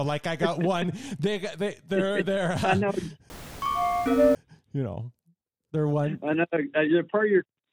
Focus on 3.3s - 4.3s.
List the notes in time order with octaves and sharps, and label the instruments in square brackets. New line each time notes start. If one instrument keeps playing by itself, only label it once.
[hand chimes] C#6 D6
[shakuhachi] F5
[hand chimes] C4 C#4 A#4
[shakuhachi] D5